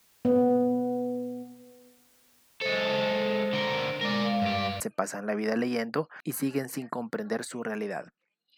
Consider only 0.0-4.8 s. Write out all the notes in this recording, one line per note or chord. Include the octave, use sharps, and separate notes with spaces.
B3
G#3 A4 C5
D3 A#4
G#3 A#4 D5
F5
G2 G4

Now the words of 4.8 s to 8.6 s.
se pasan la vida leyendo y siguen sin comprender su realidad.